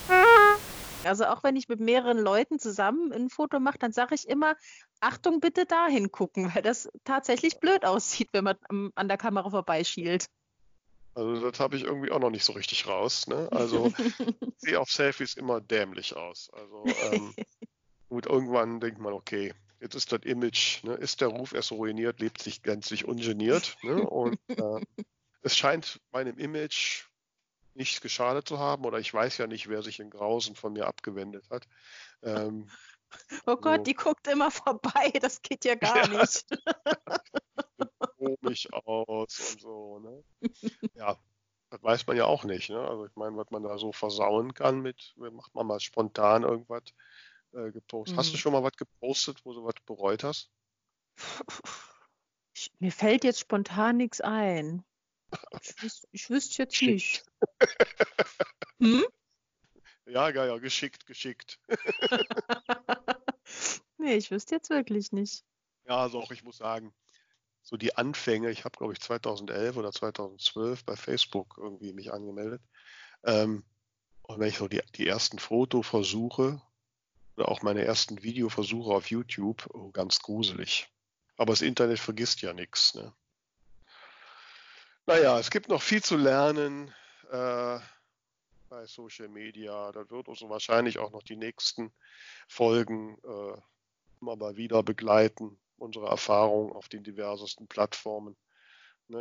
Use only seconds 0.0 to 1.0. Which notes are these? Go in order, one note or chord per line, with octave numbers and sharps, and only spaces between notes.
F#4
A#4
G#4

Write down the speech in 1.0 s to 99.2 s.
Also auch wenn ich mit mehreren Leuten zusammen ein Foto mache, dann sage ich immer, Achtung, bitte dahin gucken, weil das tatsächlich blöd aussieht, wenn man an der Kamera vorbeischielt. Also das habe ich irgendwie auch noch nicht so richtig raus. Ne? Also ich sehe auf Selfies immer dämlich aus. Also ähm, gut, irgendwann denkt man, okay, jetzt ist das Image, ne? ist der Ruf erst ruiniert, lebt sich gänzlich ungeniert. Ne? Und äh, es scheint meinem Image nicht geschadet zu haben oder ich weiß ja nicht, wer sich in Grausen von mir abgewendet hat. Ähm, Oh Gott, So. die guckt immer vorbei, das geht ja gar Ja. nicht. Komisch aus und so. Ne? Ja, das weiß man ja auch nicht. Ne? Also ich meine, was man da so versauen kann mit, macht man mal spontan irgendwas äh, gepostet. Hast du Mhm. schon mal was gepostet, wo du was bereut hast? Ich, mir fällt jetzt spontan nichts ein. Ich, wüs- ich wüsste jetzt Shit. nicht. Hm? Ja, ja, ja, geschickt, geschickt. Nee, ich wüsste jetzt wirklich nicht. Ja, also auch ich muss sagen, so die Anfänge, ich habe glaube ich 2011 oder 2012 bei Facebook irgendwie mich angemeldet. Ähm, und wenn ich so die, die ersten Fotoversuche oder auch meine ersten Videoversuche auf YouTube, oh, ganz gruselig. Aber das Internet vergisst ja nichts. Ne? Naja, es gibt noch viel zu lernen äh, bei Social Media. Da wird uns wahrscheinlich auch noch die nächsten Folgen äh, immer mal wieder begleiten, unsere Erfahrungen auf den diversesten Plattformen. Ne?